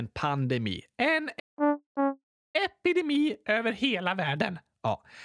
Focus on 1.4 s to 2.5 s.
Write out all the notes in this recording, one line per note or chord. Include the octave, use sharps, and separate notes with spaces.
D4
C#4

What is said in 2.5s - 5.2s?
epidemi över hela världen. Ja,